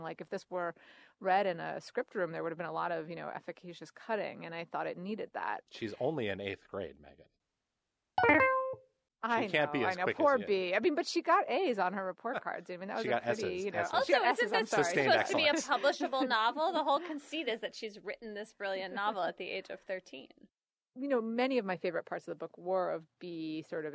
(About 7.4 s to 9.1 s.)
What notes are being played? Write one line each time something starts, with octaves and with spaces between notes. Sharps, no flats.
F#5
A#4
D4
D#4
C5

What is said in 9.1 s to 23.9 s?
I can't know, be as I know. quick Poor as Bee. I mean, but she got A's on her report cards. I mean, that was she a got pretty, S's, you know. S's. Also, she got isn't S's, this supposed to be a publishable novel? The whole conceit is that she's written this brilliant novel at the age of 13. you know, many of my favorite parts of the book were of Bee sort of